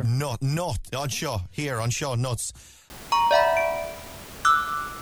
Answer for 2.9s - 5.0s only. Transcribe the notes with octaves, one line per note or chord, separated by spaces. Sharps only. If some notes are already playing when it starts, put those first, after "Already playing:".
A#5 C#6
D5 E5 F#5 B5
D7
D6 E6 F#6